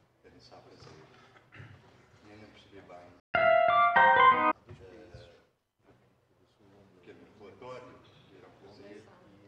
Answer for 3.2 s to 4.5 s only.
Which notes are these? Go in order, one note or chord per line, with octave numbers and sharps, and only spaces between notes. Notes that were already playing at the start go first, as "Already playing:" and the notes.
E5 F5
F5 D6
C5 G5 A#5
B4 C6
B3 D#4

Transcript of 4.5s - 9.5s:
uh, que é um relatório que irão fazer,